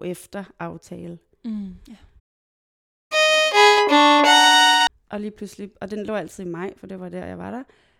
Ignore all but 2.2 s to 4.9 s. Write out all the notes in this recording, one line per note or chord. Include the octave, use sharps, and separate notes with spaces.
D#5
G#4 B5
D4 C#6
F#5 A#5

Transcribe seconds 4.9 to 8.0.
Og lige pludselig, og den lå altid i maj, for det var der, jeg var der.